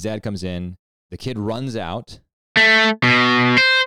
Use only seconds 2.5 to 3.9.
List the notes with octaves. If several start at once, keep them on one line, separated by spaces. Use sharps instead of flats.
A3
B2
C5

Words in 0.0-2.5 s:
dad comes in, the kid runs out.